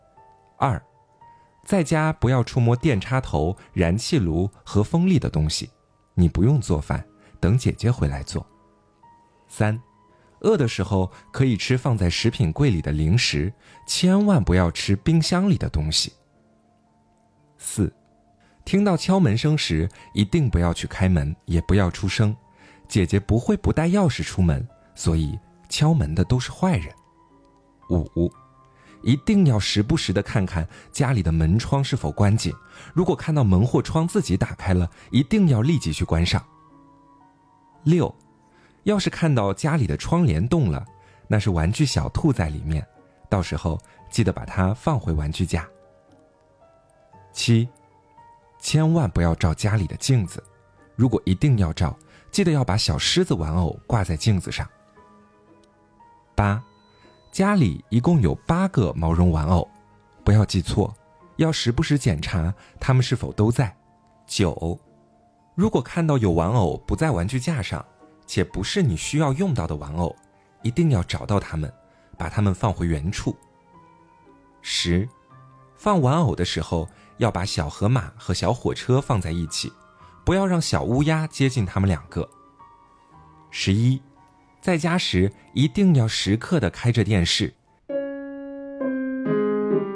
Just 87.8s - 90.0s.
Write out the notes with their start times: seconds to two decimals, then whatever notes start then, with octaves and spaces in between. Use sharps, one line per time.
87.89 C#4 C#5
88.80 C4 C5
89.25 G#3 G#4
89.70 G3 G4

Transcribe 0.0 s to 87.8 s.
二，在家不要触摸电插头、燃气炉和锋利的东西，你不用做饭，等姐姐回来做。三。饿的时候可以吃放在食品柜里的零食，千万不要吃冰箱里的东西。四，听到敲门声时，一定不要去开门，也不要出声。姐姐不会不带钥匙出门，所以敲门的都是坏人。五，一定要时不时的看看家里的门窗是否关紧，如果看到门或窗自己打开了，一定要立即去关上。六。要是看到家里的窗帘动了，那是玩具小兔在里面，到时候记得把它放回玩具架。七，千万不要照家里的镜子，如果一定要照，记得要把小狮子玩偶挂在镜子上。八，家里一共有八个毛绒玩偶，不要记错，要时不时检查它们是否都在。九，如果看到有玩偶不在玩具架上。且不是你需要用到的玩偶，一定要找到它们，把它们放回原处。十，放玩偶的时候要把小河马和小火车放在一起，不要让小乌鸦接近他们两个。十一，在家时一定要时刻的开着电视，